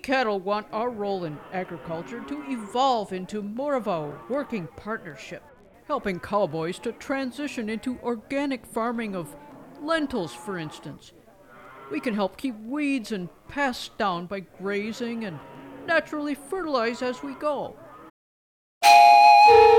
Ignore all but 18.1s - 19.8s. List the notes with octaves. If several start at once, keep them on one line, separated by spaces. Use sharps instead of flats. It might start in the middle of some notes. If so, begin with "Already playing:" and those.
F5 G#5
A4 A#4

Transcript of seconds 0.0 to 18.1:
cattle want our role in agriculture to evolve into more of a working partnership, helping cowboys to transition into organic farming of lentils, for instance. We can help keep weeds and pests down by grazing and naturally fertilize as we go.